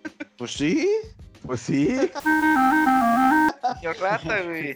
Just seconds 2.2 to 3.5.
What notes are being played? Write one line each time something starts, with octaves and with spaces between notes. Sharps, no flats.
D#4
D#4
C4
D#4
C4
A#3
C4
D#4